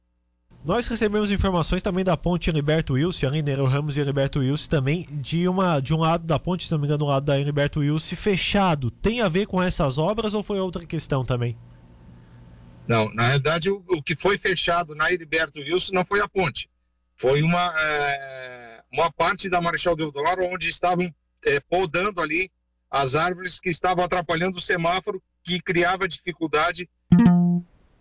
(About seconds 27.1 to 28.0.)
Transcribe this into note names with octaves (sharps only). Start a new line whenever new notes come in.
F3
A#3
F3